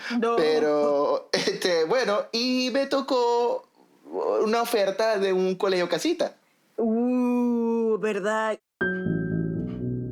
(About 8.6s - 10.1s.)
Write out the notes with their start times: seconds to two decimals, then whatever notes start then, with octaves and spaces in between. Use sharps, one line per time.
8.81 F#3 G6
9.05 A1
9.31 A1
9.55 B1
9.81 B2